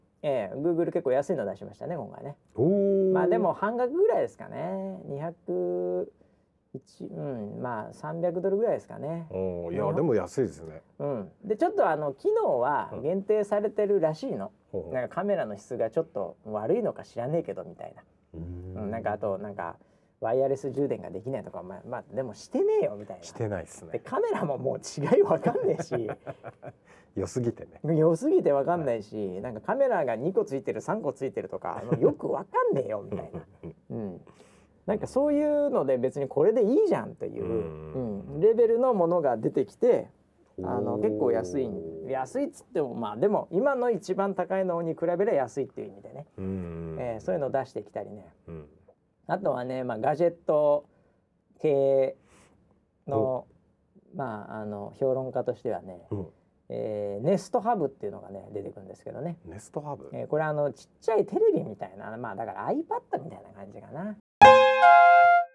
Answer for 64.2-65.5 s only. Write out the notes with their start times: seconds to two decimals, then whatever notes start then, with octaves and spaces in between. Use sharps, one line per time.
64.42 C5 G#5
64.83 F5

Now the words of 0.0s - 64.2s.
ええ Google 結構安いの出しましたね今回ね。まあでも半額ぐらいですかね 201うんまあ300ドルぐらいですかね。おーいやでも安いですね。うん、でちょっとあの機能は限定されてるらしいの、ほうほう。なんかカメラの質がちょっと悪いのか知らねえけどみたいな、うん。ん、なんかあとなんかワイヤレス充電ができないとかまあ、まあ、でもしてねえよみたいな。してないですでねカメラももう違いわかんねえし。良すぎてね。良すぎてわかんないし、なんかカメラが2個ついてる3個ついてるとかよくわかんねえよみたいな、うん、なんかそういうので別にこれでいいじゃんという、ううんんレベルのものが出てきてあの結構安い安いっつってもまあでも今の一番高いのに比べれば安いっていう意味でね、えーそういうのを出してきたりね。うん。あとはね、まあ、ガジェット系のまああの評論家としてはね、うんえーネストハブっていうのがね出てくるんですけどね、ネストハブ？えーこれあのちっちゃいテレビみたいなまあだから iPad みたいな感じかな。